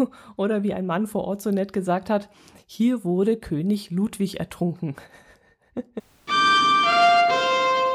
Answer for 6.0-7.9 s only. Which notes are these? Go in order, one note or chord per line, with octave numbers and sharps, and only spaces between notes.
D6 G6
F5
C5